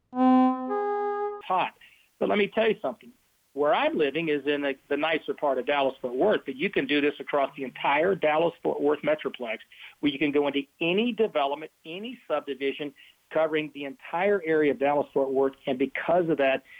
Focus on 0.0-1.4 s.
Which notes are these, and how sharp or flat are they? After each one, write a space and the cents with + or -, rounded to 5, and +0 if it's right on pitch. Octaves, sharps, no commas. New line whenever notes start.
C4 -35
G#4 -20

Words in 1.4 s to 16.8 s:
hot. But let me tell you something. Where I'm living is in the, the nicer part of Dallas Fort Worth, but you can do this across the entire Dallas Fort Worth Metroplex, where you can go into any development, any subdivision, covering the entire area of Dallas Fort Worth, and because of that,